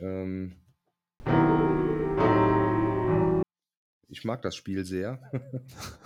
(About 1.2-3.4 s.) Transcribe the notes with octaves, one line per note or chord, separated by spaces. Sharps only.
C3 D#3 F#3 B3 E4
G4
A4
G4
F#4
A4
G4
A2 F#3 C4 D#4 F#4 A4
G4
G4
F#4
E4
G4
F#4
F#2 E3 G3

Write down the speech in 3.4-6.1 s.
ich mag das Spiel sehr.